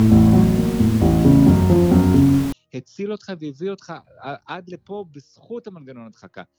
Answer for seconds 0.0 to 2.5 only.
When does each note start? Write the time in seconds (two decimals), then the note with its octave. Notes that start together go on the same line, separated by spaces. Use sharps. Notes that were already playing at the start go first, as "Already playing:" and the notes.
Already playing: A2
0.11 A1
0.33 F#3
0.56 A#3
0.79 A2
1.01 A1
1.25 C#3
1.46 F#2
1.70 F3
1.91 F#2
2.14 C#3